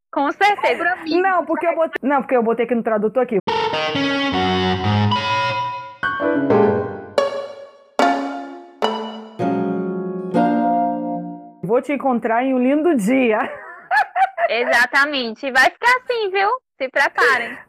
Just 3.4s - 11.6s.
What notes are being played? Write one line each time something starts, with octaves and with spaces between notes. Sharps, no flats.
A4 A#4
A#4 D#5
C#4
F#2 F#4
G#2
C#5 B5
C#6 F#6 G6
D4 E4 B4
C#3
A#2 G#3 G4 A4
G1
C#5
C#4 F4
A3 B5
F3 F#3 G#3 C#4
F3 A#3 D4 C5 F5 A#5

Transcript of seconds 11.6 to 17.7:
Vou te encontrar em um lindo dia. Exatamente. Vai ficar assim, viu? Se preparem.